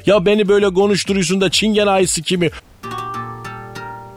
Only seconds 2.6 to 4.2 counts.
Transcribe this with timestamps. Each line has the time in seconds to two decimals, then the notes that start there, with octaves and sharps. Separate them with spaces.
2.83 A#2 G4
2.91 F#4
2.98 G4
3.14 A#2 A4
3.44 G3 A4
3.75 G3 A#4